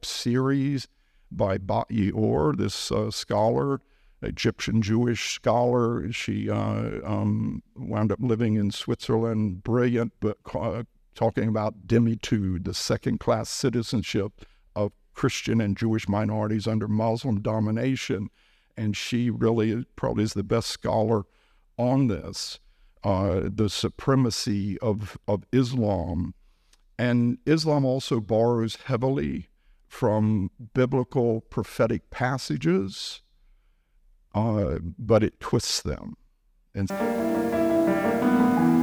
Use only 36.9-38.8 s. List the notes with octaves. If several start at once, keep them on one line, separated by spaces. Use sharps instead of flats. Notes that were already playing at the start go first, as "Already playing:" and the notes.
Already playing: G3
A#3
E4
A#3
E4
E4
G3
A#3
B3
B3
E3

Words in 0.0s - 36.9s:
series by Bat Ye'or, this uh, scholar, Egyptian Jewish scholar. She uh, um, wound up living in Switzerland, brilliant, but talking about dhimmitude, the second class citizenship of Christian and Jewish minorities under Muslim domination. And she really probably is the best scholar on this, uh, the supremacy of, of Islam. And Islam also borrows heavily from biblical prophetic passages, uh, but it twists them and